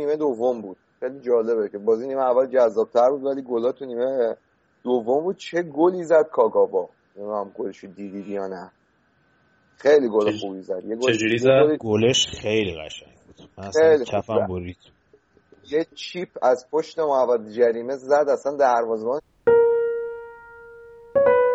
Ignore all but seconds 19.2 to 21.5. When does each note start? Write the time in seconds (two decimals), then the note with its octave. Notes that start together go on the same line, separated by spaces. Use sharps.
19.47 A#4
21.15 C#5
21.26 B4